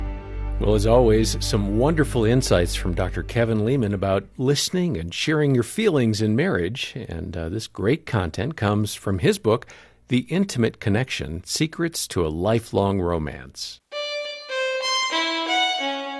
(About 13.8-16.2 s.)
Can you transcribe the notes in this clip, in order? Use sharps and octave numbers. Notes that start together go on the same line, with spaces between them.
D5
C5
C6
E4
F#5
C#4